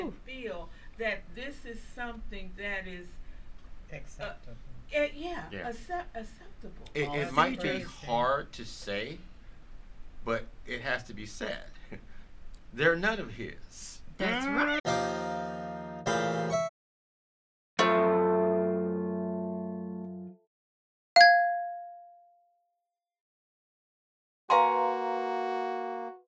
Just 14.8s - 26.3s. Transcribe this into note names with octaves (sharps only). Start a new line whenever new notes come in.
D#2 F3 D#4 F5 D6
A1 A#2 C#3 C5 F5 B5
E5 C#6
F#2 A3 F4 C5
F5 G#6
A#3 F#4 B4 F5 G#5 A#5 C6 C#6